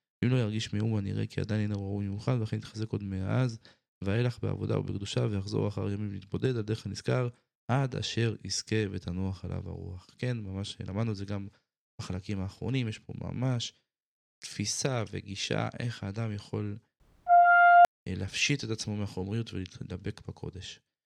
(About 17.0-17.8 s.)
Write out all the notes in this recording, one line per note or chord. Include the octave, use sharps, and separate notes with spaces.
F5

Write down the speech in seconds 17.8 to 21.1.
אה, להפשיט את עצמו מהחומריות ולהתדבק בקודש.